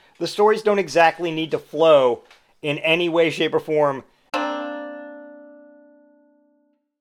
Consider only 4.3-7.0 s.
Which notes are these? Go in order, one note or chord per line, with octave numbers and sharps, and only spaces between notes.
A#3 C4 D4